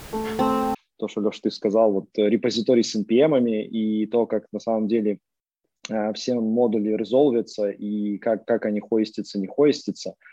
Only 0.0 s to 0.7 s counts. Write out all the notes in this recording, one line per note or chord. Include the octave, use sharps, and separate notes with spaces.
A3
A3 C4